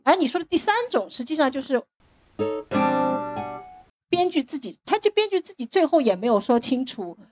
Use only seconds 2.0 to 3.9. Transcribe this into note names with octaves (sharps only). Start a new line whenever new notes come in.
D#4 A4 C#5
B2 F3 G3 G#3 C4 D4
F#5 G#5